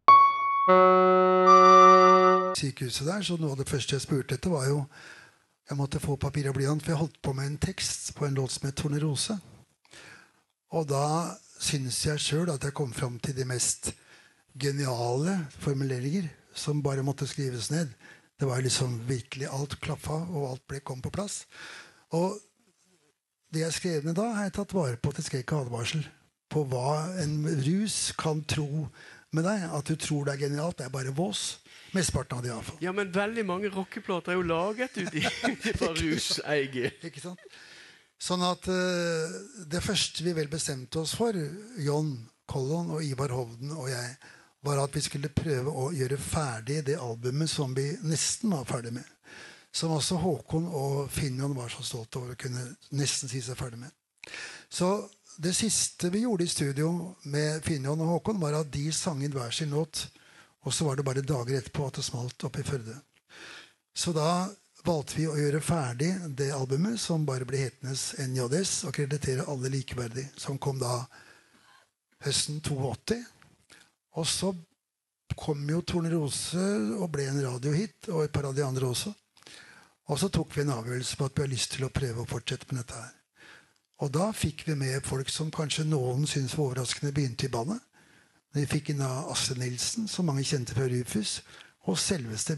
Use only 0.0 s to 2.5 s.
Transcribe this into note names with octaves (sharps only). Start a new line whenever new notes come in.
C#6
F#3
D6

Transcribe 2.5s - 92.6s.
sykehuset der. Så noe av det første jeg spurte etter, var jo Jeg måtte få papir og blyant, for jeg holdt på med en tekst på en låt som het 'Tornerose'. Og da syns jeg sjøl at jeg kom fram til de mest geniale formuleringer som bare måtte skrives ned. Det var liksom virkelig Alt klaffa, og alt ble, kom på plass. Og det jeg skrev ned da, har jeg tatt vare på til skrekk og advarsel på hva en rus kan tro med deg. At du tror det er genialt. Det er bare vås. Mesteparten av det, iallfall. Ja, men veldig mange rockeplater er jo laget ut fra rus, Eige. Ikke sant? Sånn at uh, det første vi vel bestemte oss for, John Collon og Ivar Hovden og jeg, var at vi skulle prøve å gjøre ferdig det albumet som vi nesten var ferdig med. Som også Håkon og Finjon var så stolte over å kunne nesten si seg ferdig med. Så det siste vi gjorde i studio med Finjon og Håkon, var at de sang inn hver sin låt. Og så var det bare dager etterpå at det smalt oppe i Førde. Så da valgte vi å gjøre ferdig det albumet, som bare ble hetende NJS, og kreditere alle likeverdig, som kom da høsten 82. Og så kom jo Tornerose og ble en radiohit, og et par av de andre også. Og så tok vi en avgjørelse på at vi har lyst til å prøve å fortsette med dette her. Og da fikk vi med folk som kanskje noen syntes var overraskende begynte i bandet. Vi fikk inn av Asse Nilsen, som mange kjente fra Rufus, og selveste